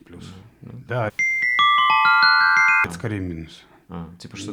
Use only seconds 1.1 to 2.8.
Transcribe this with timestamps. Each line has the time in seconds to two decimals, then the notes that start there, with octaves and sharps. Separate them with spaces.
1.19 C7
1.42 B6
1.59 D6
1.78 C6
1.90 A5
2.05 F6
2.23 F#6
2.41 G6
2.57 C7
2.68 D#7